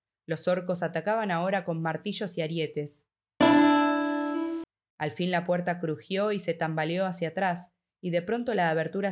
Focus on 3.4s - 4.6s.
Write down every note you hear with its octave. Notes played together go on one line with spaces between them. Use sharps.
D4 E4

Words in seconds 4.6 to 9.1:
Al fin la puerta crujió y se tambaleó hacia atrás, y de pronto la abertura